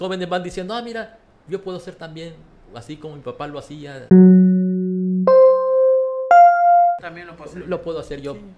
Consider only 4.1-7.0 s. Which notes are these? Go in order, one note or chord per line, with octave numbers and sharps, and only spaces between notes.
F#3
C5
F5